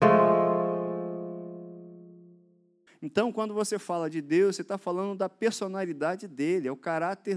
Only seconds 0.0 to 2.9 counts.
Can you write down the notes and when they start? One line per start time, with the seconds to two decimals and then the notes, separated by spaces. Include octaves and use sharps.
0.02 F3 G#3 A3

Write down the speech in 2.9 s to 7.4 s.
Então, quando você fala de Deus, você está falando da personalidade dele, é o caráter